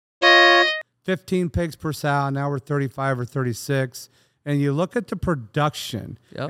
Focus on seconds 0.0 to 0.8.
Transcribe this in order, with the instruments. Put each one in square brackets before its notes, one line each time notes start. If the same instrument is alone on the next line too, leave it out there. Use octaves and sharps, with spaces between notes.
[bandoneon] F4 C#5 [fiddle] D#5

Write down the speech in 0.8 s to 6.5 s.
15 pigs per sow, now we're 35 or 36. And you look at the production Yep.